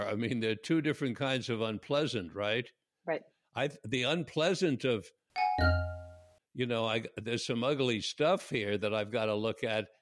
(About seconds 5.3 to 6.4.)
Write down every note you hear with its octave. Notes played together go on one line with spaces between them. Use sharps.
F#5 G#5
F2 D#5 F6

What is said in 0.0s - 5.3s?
I mean, there are two different kinds of unpleasant, right? Right. I the unpleasant of